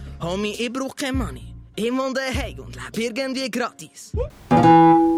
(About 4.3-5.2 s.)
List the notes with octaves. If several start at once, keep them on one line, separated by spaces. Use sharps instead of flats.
E2
F3
E3